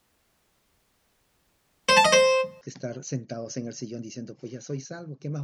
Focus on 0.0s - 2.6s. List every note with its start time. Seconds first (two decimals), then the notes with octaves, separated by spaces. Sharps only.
1.89 C5
1.97 A5
2.05 D#5
2.12 C5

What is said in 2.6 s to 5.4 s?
que estar sentados en el sillón diciendo, pues ya soy salvo, ¿qué más